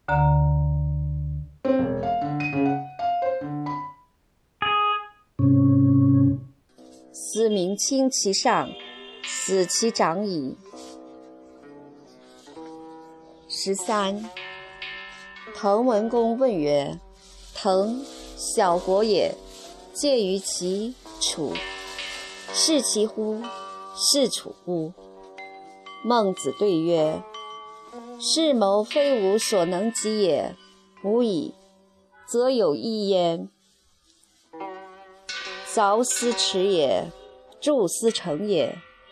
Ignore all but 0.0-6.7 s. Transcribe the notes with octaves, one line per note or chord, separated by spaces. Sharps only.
D2 D3 D5 A#5
C4
E1
F5
D3
D#7
C#3
F#5
F5
C5
D3
B5
G#4
G#2 C3 C#4